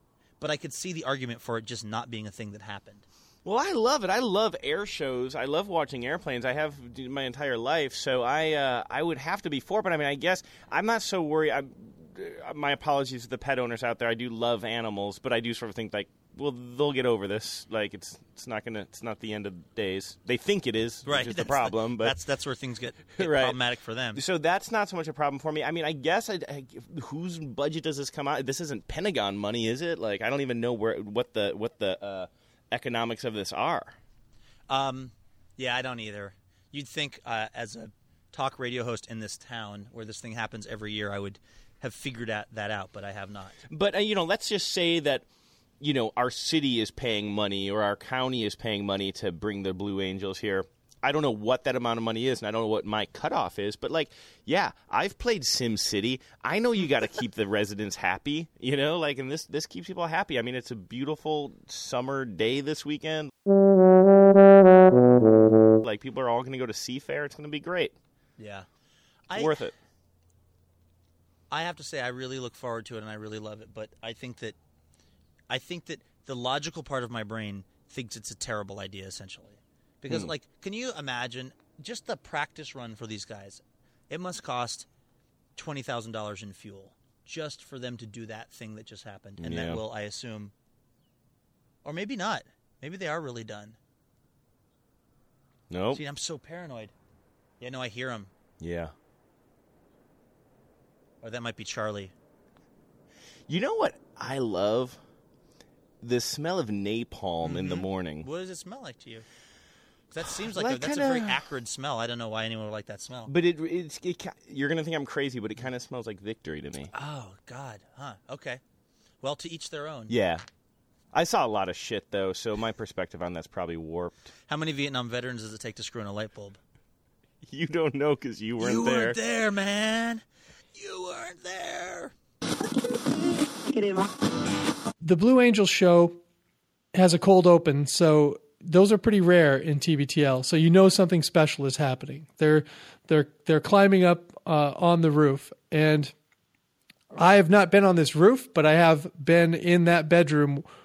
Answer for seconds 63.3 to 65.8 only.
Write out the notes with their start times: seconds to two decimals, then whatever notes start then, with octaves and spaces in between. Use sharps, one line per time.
63.47 G3
63.76 F#3
64.05 G3
64.34 G3
64.63 F#3
64.92 B2
65.21 A2
65.50 A2